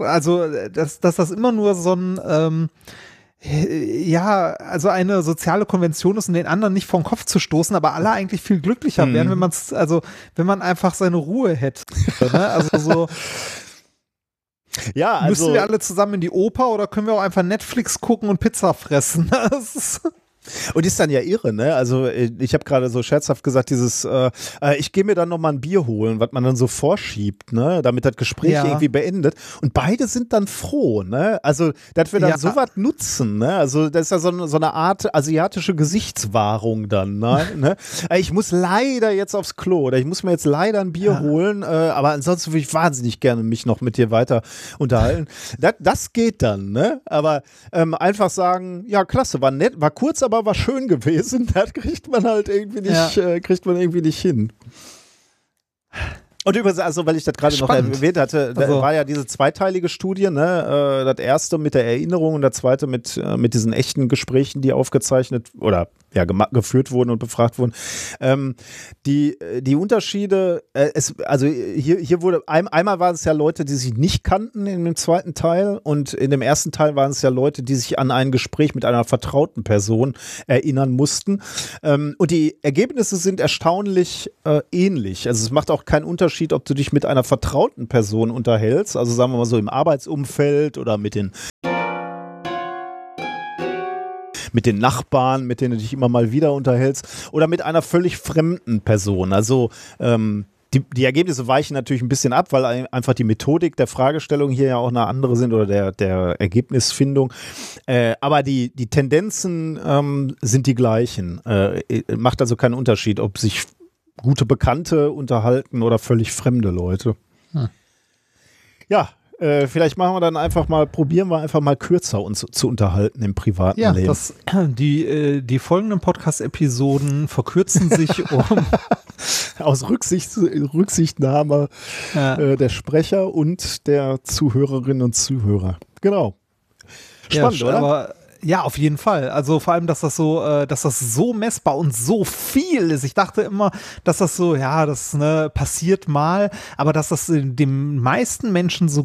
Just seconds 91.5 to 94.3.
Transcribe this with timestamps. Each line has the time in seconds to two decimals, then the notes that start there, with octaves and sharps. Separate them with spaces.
91.64 F3 C#4 A#4 D5
91.77 B4
92.45 F4 C#5 F#5
93.18 G5 G#5
93.58 F#4 G4 C#5 F#5